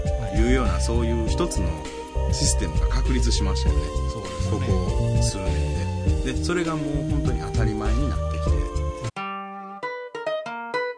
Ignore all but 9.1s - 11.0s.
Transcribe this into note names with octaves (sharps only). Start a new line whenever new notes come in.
G3
B4
A#4
D#5
A#3
B4